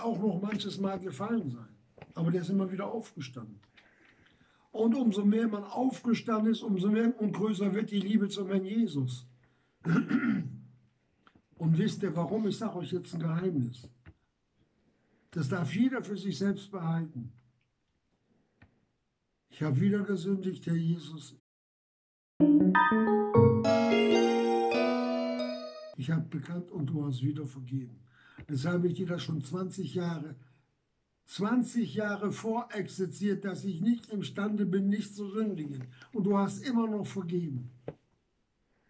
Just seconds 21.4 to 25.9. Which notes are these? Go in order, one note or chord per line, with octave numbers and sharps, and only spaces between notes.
F3 D4 D#4
F#3
A#5 B5 D#6 G6 A6
A3
G#4
G#2 C3 A3 A#4 C#6
A#3 C#4 E5 G#5
F4 G#4 C7
F4 A#4 G5
B3 D5 E5 D#7
D#5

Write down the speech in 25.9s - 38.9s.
Ich habe bekannt und du hast wieder vergeben. Deshalb habe ich dir das schon 20 Jahre, 20 Jahre vorexerziert, dass ich nicht imstande bin, nicht zu sündigen. Und du hast immer noch vergeben